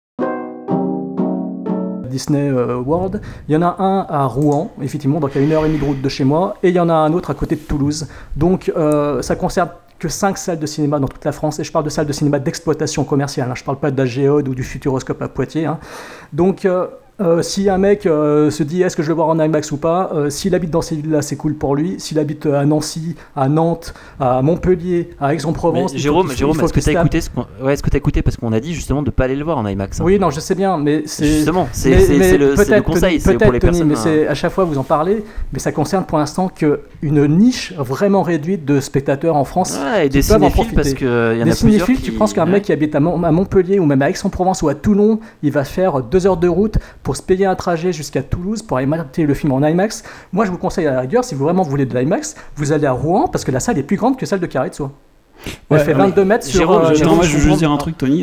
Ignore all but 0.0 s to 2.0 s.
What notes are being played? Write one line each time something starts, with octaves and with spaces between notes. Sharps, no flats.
B3 D#4 F#4 C5
D#3 F#3 C4 D#4 G4
F#3 A3 C4 D#4 F#4
F#3 A3 D#4 A4